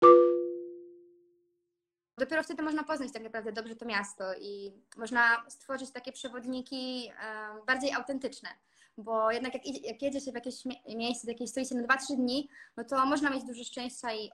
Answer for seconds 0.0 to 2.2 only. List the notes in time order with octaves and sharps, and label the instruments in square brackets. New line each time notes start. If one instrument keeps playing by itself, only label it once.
[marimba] F4 B4 D6